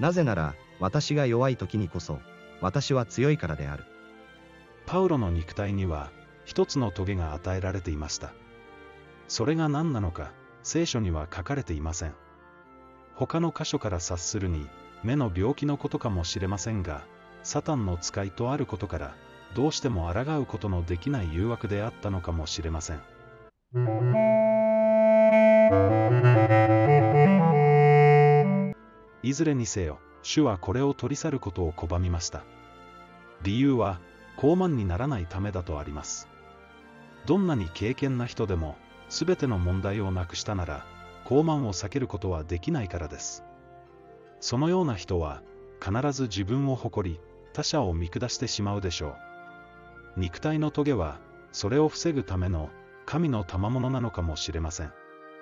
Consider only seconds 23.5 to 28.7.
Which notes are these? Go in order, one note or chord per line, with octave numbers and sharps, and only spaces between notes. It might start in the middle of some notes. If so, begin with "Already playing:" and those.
B2
A2
B2
A3
A3
G2
A2
B2
B2
A2
A2
A2
D3
A2
D3
G3
E3
D3
G3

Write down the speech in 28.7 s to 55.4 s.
いずれにせよ主はこれを取り去ることを拒みました。理由は高慢にならないためだとあります。どんなに敬虔な人でも全ての問題をなくしたなら高慢を避けることはできないからです。そのような人は必ず自分を誇り他者を見下してしまうでしょう。肉体の棘はそれを防ぐための神の賜物なのかもしれません。